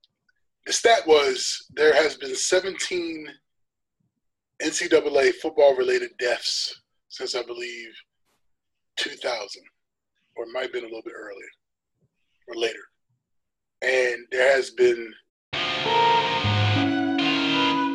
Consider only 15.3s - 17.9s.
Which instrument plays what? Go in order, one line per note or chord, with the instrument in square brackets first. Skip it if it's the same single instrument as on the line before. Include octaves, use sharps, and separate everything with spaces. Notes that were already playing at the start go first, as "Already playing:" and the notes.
[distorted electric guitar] D2 F3
[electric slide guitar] A4 [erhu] A#4
[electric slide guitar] G#2 [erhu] F#5
[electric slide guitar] C#4 E4
[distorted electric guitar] D#3 F4
[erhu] B4